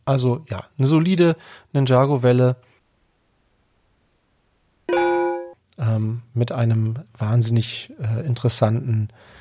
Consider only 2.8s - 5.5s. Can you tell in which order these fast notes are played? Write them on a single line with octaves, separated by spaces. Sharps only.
F4 C5 G#5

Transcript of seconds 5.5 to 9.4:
ähm, mit einem wahnsinnig äh, interessanten